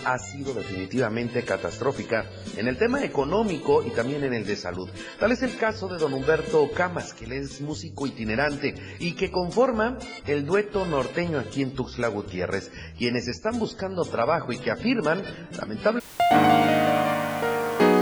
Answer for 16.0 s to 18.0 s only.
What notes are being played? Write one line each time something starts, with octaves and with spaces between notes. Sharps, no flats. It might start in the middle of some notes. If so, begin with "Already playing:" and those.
F5
G#2 D#3 A#3 D4 F#5
F#5
F5
F5
D#5
D5
D5
A#4
F#3 B3 D#4 G#4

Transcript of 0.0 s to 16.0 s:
ha sido definitivamente catastrófica en el tema económico y también en el de salud. Tal es el caso de don Humberto Camas, que es músico itinerante y que conforma el dueto norteño aquí en Tuxtla Gutiérrez, quienes están buscando trabajo y que afirman, lamentablemente